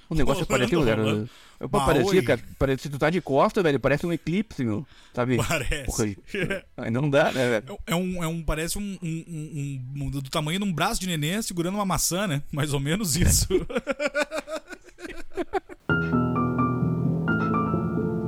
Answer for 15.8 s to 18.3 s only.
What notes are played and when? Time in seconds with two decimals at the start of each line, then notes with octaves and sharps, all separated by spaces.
15.89 E2 F6
16.13 B2 E6
16.36 B2 D6
16.58 B2 D6
16.82 E1
17.04 E1
17.28 A2 F6
17.40 E6
17.50 A3 D6
17.66 E6
17.73 F3
17.97 A3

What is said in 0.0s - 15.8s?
O negócio Rolando, parecia, cara. rolando. Eu, Bah, parecia, cara, parece se tu tá de costa, velho, parece um eclipse, meu. Sabe? Parece. Porra, aí não dá, né, velho? É um, é um parece um, um- um- do tamanho de um braço de neném segurando uma maçã, né? Mais ou menos isso.